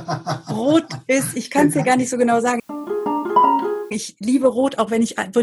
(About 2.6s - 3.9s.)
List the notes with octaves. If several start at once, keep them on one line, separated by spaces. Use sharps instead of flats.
D4
F4 G#4
D4 A#5
F4 G#4
B5
C#4 A#5
F4 G#4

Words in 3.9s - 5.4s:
Ich liebe Rot, auch wenn ich.